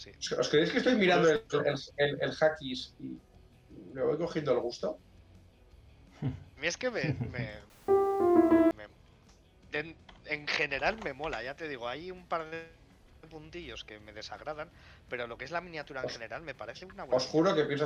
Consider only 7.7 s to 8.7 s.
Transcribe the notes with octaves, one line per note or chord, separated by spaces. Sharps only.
G4
F4
E4
E4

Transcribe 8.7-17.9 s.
me- en, en general me mola, ya te digo, hay un par de puntillos que me desagradan, pero lo que es la miniatura en Os- general me parece una buena. Os juro que pienso